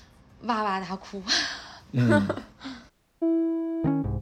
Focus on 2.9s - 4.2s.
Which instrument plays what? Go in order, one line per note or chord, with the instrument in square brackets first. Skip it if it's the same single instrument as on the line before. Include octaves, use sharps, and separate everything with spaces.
[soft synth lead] E4
[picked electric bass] D#3 C4 C#4
C2 G#2